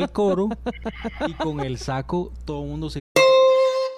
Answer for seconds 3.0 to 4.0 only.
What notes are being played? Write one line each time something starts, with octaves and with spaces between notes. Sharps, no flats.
C5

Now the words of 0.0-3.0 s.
al coro y con el saco todo el mundo se